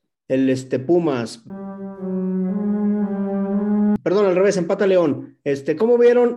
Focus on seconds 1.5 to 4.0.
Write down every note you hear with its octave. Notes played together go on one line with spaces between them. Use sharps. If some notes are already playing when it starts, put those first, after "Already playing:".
Already playing: G3
F#3
G#3
G3
G#3